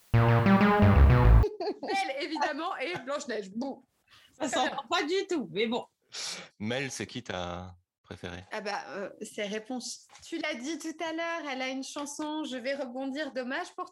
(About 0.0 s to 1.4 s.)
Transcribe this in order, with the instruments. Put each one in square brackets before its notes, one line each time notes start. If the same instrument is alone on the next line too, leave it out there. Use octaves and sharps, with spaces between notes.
[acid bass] A#2
A#2
G3
G#3
G2
C#2
B2
A1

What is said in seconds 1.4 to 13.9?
Belle, évidemment, et Blanche-Neige. Bon. Ça sent pas du tout, mais bon. Mel, c'est qui ta préférée? Ah bah, euh, c'est réponse. Tu l'as dit tout à l'heure, elle a une chanson, je vais rebondir, dommage pour